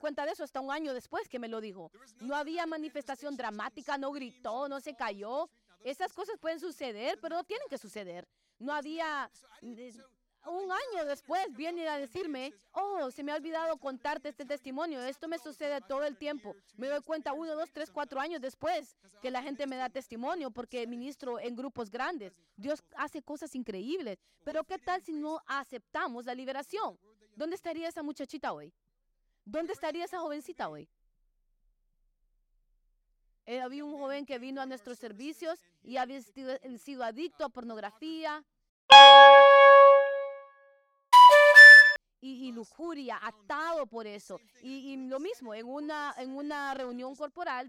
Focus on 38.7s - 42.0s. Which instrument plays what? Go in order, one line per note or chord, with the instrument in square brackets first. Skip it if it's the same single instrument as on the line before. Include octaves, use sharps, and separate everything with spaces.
[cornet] C#5 [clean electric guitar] G#5
[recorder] B5
D5
A6